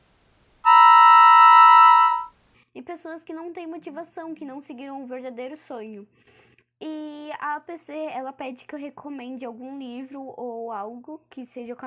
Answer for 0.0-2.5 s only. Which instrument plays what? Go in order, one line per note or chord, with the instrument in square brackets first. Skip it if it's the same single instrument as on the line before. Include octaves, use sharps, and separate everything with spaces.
[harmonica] A#5 B5 E6